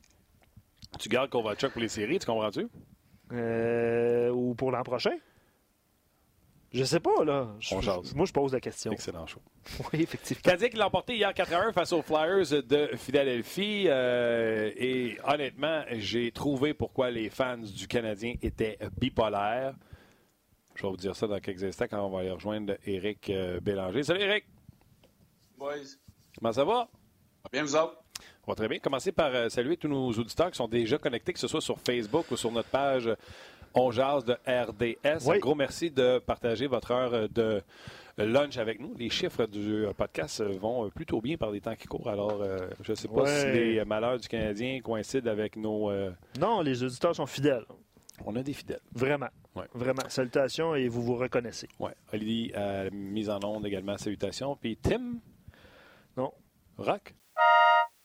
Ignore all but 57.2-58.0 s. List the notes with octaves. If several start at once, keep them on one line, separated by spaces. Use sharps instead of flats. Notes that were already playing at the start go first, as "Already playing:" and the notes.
D#5 F5 A#5